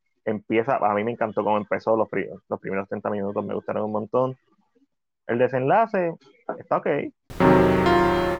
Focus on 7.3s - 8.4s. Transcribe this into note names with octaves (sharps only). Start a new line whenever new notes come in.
F2 C3 D#3 F#3
F4